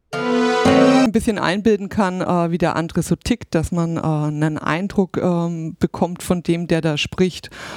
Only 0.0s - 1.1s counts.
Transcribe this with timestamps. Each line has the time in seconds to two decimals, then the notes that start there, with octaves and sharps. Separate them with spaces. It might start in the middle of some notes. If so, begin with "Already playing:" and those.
0.13 F3 B3 F4 A4 B4
0.65 D#3 F#3 C4 C#5 D#5 G5 E6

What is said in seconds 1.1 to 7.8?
ein bisschen einbilden kann, äh, wie der andere so tickt, dass man äh, einen Eindruck ähm, bekommt von dem, der da spricht